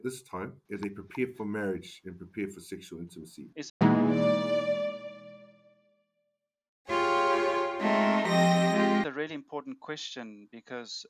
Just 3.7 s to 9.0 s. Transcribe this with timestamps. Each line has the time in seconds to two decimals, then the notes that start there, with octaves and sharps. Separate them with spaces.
3.81 B2 E3 G#3 A#3 D#4
4.11 D5
6.89 F4 G4 G#4 C#5
7.80 G#3 A3 C4 D#4 F4
8.27 F3 C4 G4 D#5 A#6
8.72 G#3 F4 G4